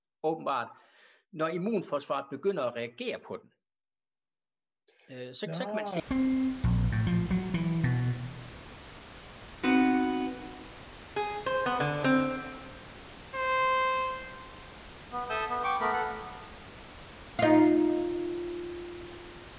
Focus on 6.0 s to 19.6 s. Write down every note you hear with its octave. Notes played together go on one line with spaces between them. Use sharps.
C4
A#1
A2
F3
F#3
E3
B2
B3 C4 D#4 F#4
G#4
C5
B3
D3
C4
C5
B3
A4 E5 A5 D#6 E6 G6
B3
G5 C#6 D6
A3 B3 A#4 B5
A4 F#5
D#4 F4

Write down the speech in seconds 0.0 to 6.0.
åbenbart når immunforsvaret begynder at reagere på den. Øh, så, Nå, så kan man se.